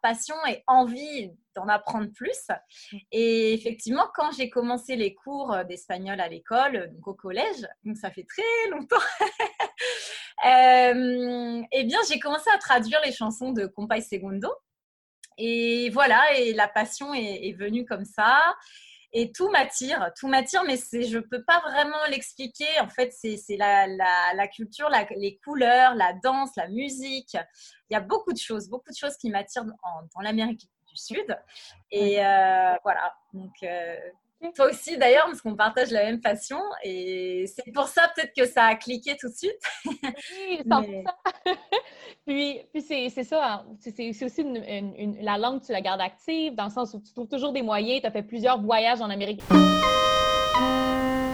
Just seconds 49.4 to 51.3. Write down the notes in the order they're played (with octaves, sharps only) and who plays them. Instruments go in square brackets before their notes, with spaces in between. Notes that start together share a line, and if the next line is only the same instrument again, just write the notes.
[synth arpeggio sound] F#3 D4 [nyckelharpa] D#5
[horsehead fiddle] C5 [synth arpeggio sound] C6
[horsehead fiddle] C4 [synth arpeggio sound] B5